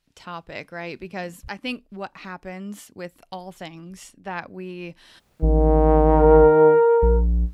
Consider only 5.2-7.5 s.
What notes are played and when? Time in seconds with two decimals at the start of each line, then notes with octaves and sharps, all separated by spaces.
5.42 A1 D#3
6.11 A#4
7.02 A#1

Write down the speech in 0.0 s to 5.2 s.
topic, right? Because I think what happens with all things that we